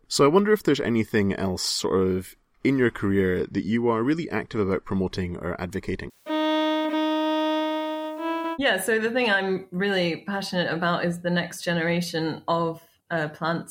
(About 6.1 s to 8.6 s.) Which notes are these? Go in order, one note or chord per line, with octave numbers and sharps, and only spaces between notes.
D#4
D#4
E4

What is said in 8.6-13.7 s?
Yeah, so the thing I'm really passionate about is the next generation of uh, plant